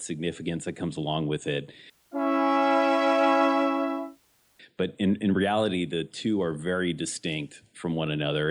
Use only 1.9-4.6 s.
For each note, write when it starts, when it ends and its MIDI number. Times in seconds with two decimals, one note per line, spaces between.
2.14 4.09 61
2.14 4.09 64
2.14 4.09 76